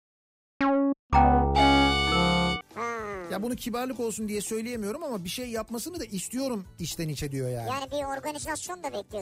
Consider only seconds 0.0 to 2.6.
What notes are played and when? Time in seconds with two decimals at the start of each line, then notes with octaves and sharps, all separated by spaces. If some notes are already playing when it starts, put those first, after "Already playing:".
0.61 C#4
1.13 C#2 B3 G5 A#5 D6
1.56 C#4 D#5 F5 F#5 G#5 D6
2.07 F3 D#4 A#4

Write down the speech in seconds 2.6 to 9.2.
Ya bunu kibarlık olsun diye söyleyemiyorum ama bir şey yapmasını da istiyorum içten içe diyor yani. Yani bir organizasyon da bekliyor.